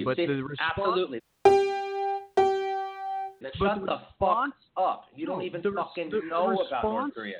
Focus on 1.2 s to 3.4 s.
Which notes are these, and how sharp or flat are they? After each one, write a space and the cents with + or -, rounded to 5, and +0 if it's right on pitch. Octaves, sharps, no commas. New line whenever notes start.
G4 +10
G4 -25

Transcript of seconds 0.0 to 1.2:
But See, the response, absolutely.